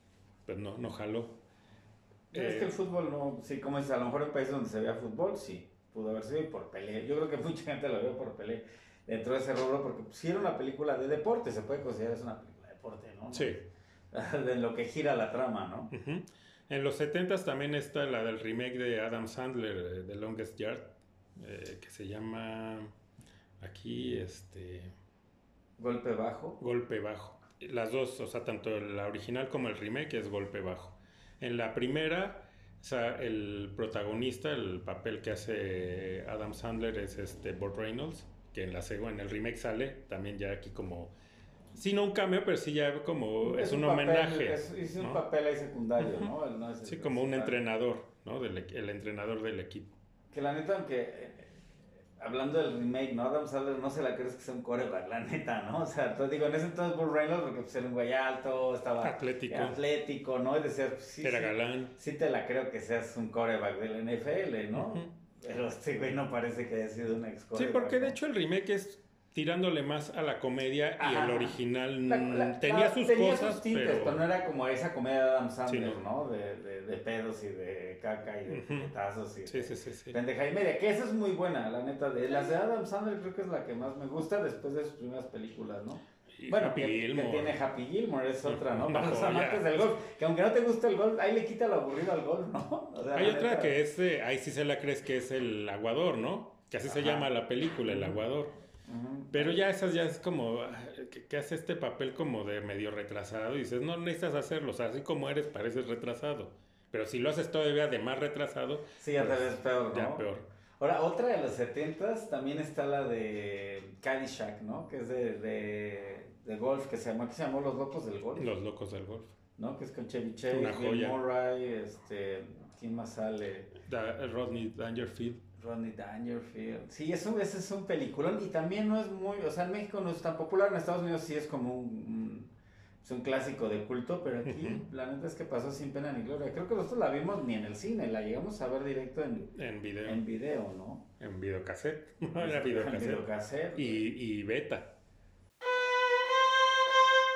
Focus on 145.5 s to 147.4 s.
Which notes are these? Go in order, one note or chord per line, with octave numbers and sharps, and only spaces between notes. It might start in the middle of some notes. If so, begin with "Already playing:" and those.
B4
C5
C5